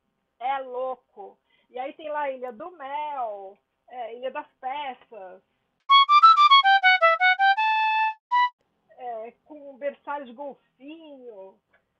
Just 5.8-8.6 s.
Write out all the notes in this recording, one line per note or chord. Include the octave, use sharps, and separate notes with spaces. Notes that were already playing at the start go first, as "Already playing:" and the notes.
C#6
D6
E6
D6
C#6
G5
F#5
E5
F#5
G5
A5
B5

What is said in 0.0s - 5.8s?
É louco. E aí tem lá a Ilha do Mel, é, Ilha das Peças,